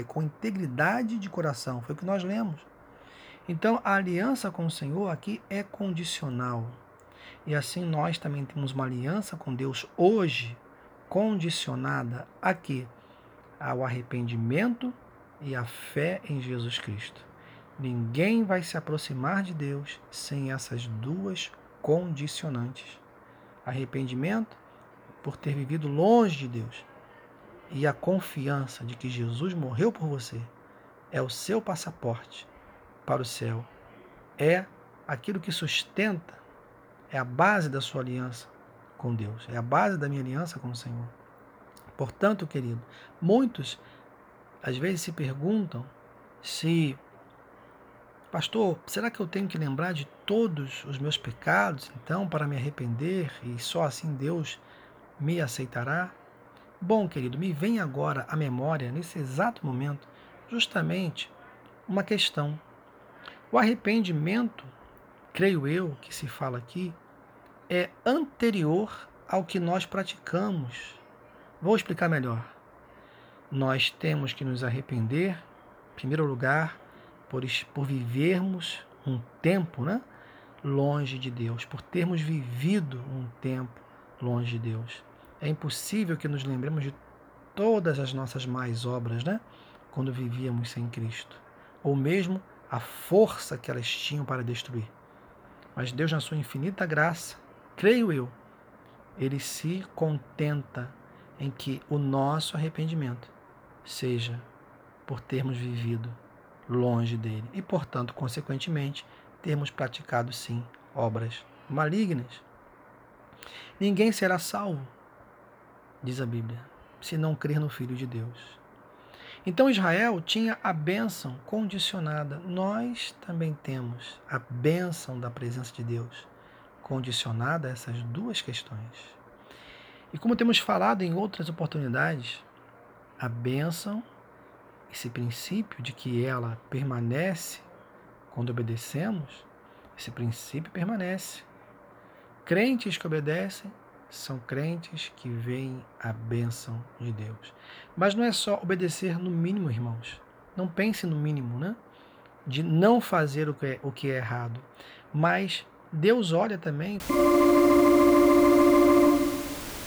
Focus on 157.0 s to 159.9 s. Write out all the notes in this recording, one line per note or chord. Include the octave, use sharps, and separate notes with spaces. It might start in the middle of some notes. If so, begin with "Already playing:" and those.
C#4 D4 F4 D5 C6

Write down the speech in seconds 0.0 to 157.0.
com integridade de coração. Foi o que nós lemos. Então, a aliança com o Senhor aqui é condicional. E assim nós também temos uma aliança com Deus hoje, condicionada aqui ao arrependimento e à fé em Jesus Cristo. Ninguém vai se aproximar de Deus sem essas duas condicionantes: arrependimento por ter vivido longe de Deus e a confiança de que Jesus morreu por você é o seu passaporte para o céu. É aquilo que sustenta, é a base da sua aliança com Deus, é a base da minha aliança com o Senhor. Portanto, querido, muitos às vezes se perguntam se Pastor, será que eu tenho que lembrar de todos os meus pecados, então, para me arrepender e só assim Deus me aceitará? Bom, querido, me vem agora à memória, nesse exato momento, justamente uma questão. O arrependimento, creio eu que se fala aqui, é anterior ao que nós praticamos. Vou explicar melhor. Nós temos que nos arrepender, em primeiro lugar, por, por vivermos um tempo né, longe de Deus, por termos vivido um tempo longe de Deus. É impossível que nos lembremos de todas as nossas más obras, né? Quando vivíamos sem Cristo, ou mesmo a força que elas tinham para destruir. Mas Deus, na sua infinita graça, creio eu, ele se contenta em que o nosso arrependimento seja por termos vivido longe dele e, portanto, consequentemente, termos praticado sim obras malignas. Ninguém será salvo, diz a Bíblia, se não crer no Filho de Deus. Então Israel tinha a bênção condicionada. Nós também temos a bênção da presença de Deus condicionada a essas duas questões. E como temos falado em outras oportunidades, a bênção esse princípio de que ela permanece quando obedecemos, esse princípio permanece. Crentes que obedecem são crentes que veem a bênção de Deus. Mas não é só obedecer no mínimo, irmãos. Não pense no mínimo, né? De não fazer o que é, o que é errado. Mas Deus olha também